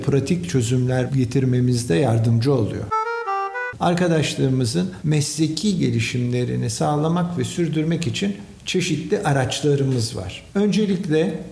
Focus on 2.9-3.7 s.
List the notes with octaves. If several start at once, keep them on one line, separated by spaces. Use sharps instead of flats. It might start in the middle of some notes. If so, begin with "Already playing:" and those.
A4
A#4
G4
B4